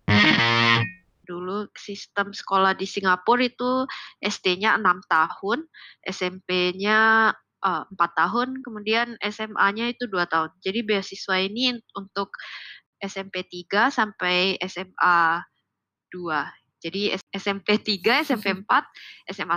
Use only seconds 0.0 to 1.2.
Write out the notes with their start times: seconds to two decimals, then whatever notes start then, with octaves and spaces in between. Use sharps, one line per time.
0.09 G#2
0.16 G#3
0.24 D#3
0.31 A2
0.38 A#2